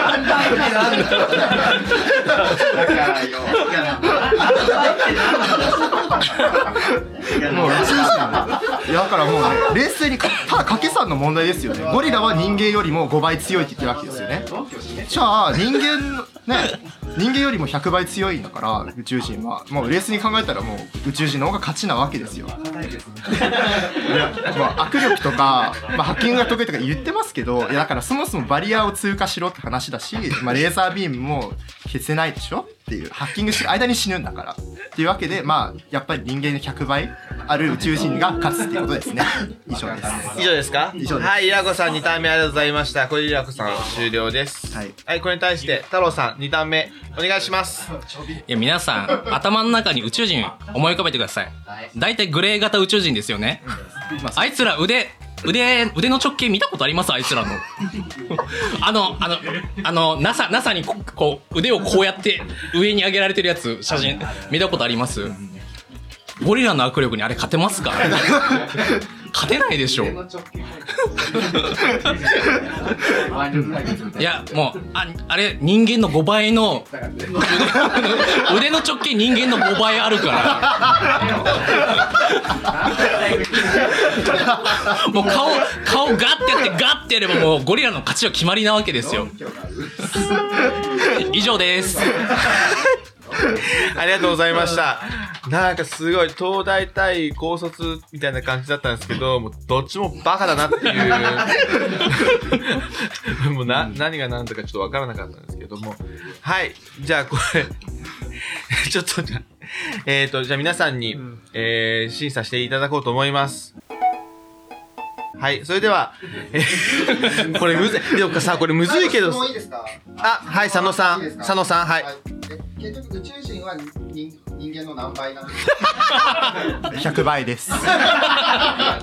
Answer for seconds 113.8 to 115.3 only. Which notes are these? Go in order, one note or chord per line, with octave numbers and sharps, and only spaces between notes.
E4 A4 G#5
F#5
G#5
G#5
A5
A5